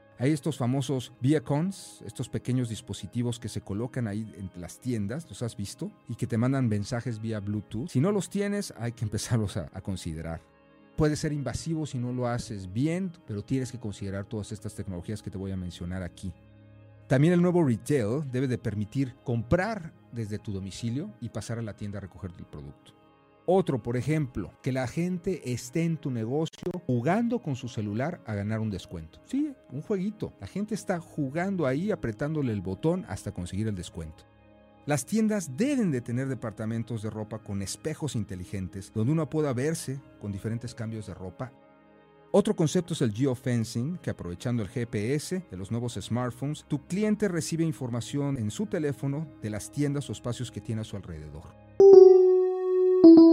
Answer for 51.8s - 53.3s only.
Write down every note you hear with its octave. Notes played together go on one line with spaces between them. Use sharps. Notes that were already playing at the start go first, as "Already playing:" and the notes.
Already playing: G4
F#4
E4
E4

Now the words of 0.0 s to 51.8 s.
Hay estos famosos Viacons, estos pequeños dispositivos que se colocan ahí en las tiendas, ¿los has visto? Y que te mandan mensajes vía Bluetooth. Si no los tienes, hay que empezarlos a, a considerar. Puede ser invasivo si no lo haces bien, pero tienes que considerar todas estas tecnologías que te voy a mencionar aquí. También el nuevo retail debe de permitir comprar desde tu domicilio y pasar a la tienda a recoger el producto. Otro, por ejemplo, que la gente esté en tu negocio jugando con su celular a ganar un descuento. Sí, un jueguito. La gente está jugando ahí, apretándole el botón hasta conseguir el descuento. Las tiendas deben de tener departamentos de ropa con espejos inteligentes donde uno pueda verse con diferentes cambios de ropa. Otro concepto es el geofencing, que aprovechando el GPS de los nuevos smartphones, tu cliente recibe información en su teléfono de las tiendas o espacios que tiene a su alrededor.